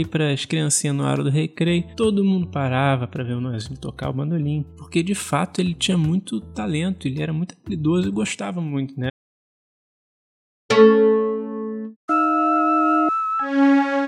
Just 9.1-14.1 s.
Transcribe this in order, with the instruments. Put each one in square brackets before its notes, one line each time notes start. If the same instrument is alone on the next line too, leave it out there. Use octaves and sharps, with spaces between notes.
[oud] A3 C#4 A4
[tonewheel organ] D#4 F5 [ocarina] E6
[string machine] C#4 [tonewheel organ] G#5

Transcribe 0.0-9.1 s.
para as criancinhas na hora do recreio, todo mundo parava para ver o Noelzinho tocar o bandolim, porque de fato ele tinha muito talento, ele era muito habilidoso e gostava muito, né?